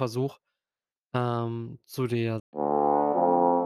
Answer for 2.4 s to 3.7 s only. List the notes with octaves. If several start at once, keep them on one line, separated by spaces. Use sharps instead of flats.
D2
F2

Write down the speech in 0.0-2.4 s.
versuch, ähm, zu dir